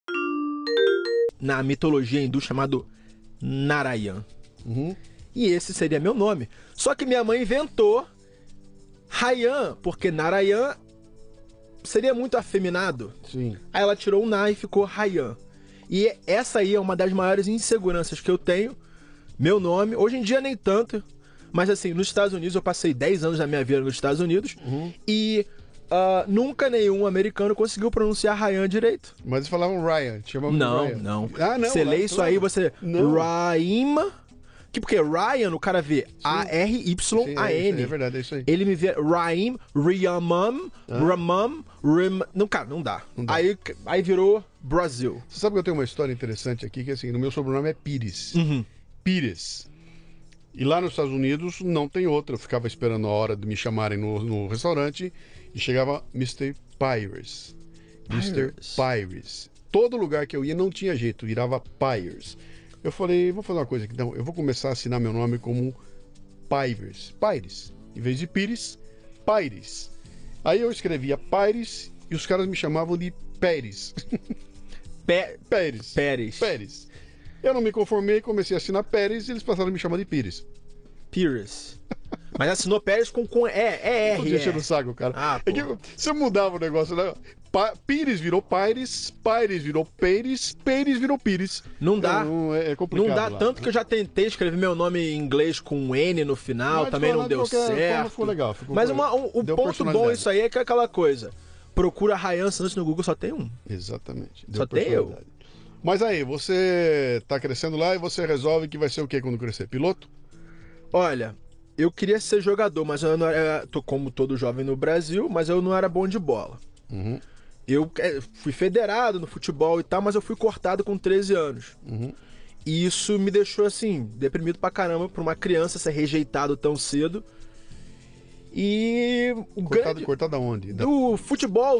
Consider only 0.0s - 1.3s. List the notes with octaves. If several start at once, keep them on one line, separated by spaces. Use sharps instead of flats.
F4
D4
A#4
G4
F4
A#4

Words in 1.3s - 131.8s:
na mitologia hindu chamado Narayan. E esse seria meu nome. Só que minha mãe inventou Rayan, porque Narayan seria muito afeminado. Sim. Aí ela tirou o Na e ficou Rayan. E essa aí é uma das maiores inseguranças que eu tenho. Meu nome, hoje em dia nem tanto, mas assim, nos Estados Unidos eu passei 10 anos da minha vida nos Estados Unidos e ah, nunca nenhum americano conseguiu pronunciar Rayan direito. Mas eles falavam Ryan, chamavam Não, Ryan. não. Ah, não. Você lê isso aí, você. Não. Raima. Que porque Ryan, o cara vê é, A-R-Y-A-N. aí, é verdade, é isso aí. Ele me vê Raim, Riamam, Ramam, Rim. Não, cara, não dá. Não dá. Aí, aí virou Brasil. Você sabe que eu tenho uma história interessante aqui, que assim, no meu sobrenome é Pires. Uhum. Pires. E lá nos Estados Unidos não tem outra. Eu ficava esperando a hora de me chamarem no, no restaurante e chegava Mr. Pires. Mr. Pires. Pires. Todo lugar que eu ia não tinha jeito, virava Pires. Eu falei, vou fazer uma coisa aqui, então, eu vou começar a assinar meu nome como Pires. Pires. Em vez de Pires, Pires. Aí eu escrevia Pires e os caras me chamavam de Pérez. Pé, Pérez. Pérez. Pérez. Eu não me conformei, comecei a assinar Pérez e eles passaram a me chamar de Pires. Pires. Mas assinou Pérez com, com é, é Tô R. deixando o é. saco, cara. Ah, é que você mudava o negócio, né? Pa Pires virou Pires, Pires virou Pérez, Pérez virou Pires. Não dá. Então, é, é complicado. Não dá lá. tanto que eu já tentei escrever meu nome em inglês com um N no final, Mas também não deu certo. ficou legal, ficou Mas uma- um- o deu ponto bom isso aí é que é aquela coisa. Procura Ryan Santos no Google, só tem um. Exatamente. Só tem eu. Mas aí, você tá crescendo lá e você resolve que vai ser o que quando crescer? Piloto? Olha, eu queria ser jogador, mas eu não era. Tô como todo jovem no Brasil, mas eu não era bom de bola. Uhum. Eu é, fui federado no futebol e tal, mas eu fui cortado com 13 anos. Uhum. E isso me deixou assim, deprimido pra caramba pra uma criança ser rejeitado tão cedo. E o Cortado, grande cortado aonde? Do futebol,